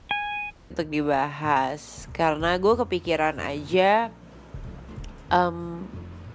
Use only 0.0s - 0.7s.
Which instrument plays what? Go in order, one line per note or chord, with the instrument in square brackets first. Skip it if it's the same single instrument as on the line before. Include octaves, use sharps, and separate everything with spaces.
[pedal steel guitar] G#5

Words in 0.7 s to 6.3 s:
untuk dibahas karena gue kepikiran aja. Um,